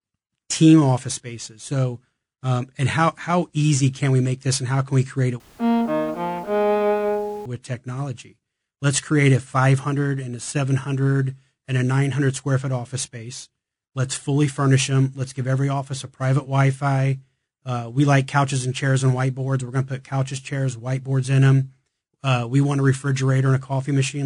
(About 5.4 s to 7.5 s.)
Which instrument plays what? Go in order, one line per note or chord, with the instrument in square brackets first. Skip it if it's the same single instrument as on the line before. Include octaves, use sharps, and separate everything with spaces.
[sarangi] A#3
D#3
F3
G#3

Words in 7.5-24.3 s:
with technology? Let's create a 500 and a 700 and a 900 square foot office space. Let's fully furnish them. Let's give every office a private Wi-Fi. Uh, we like couches and chairs and whiteboards. We're going to put couches, chairs, whiteboards in them. Uh, we want a refrigerator and a coffee machine.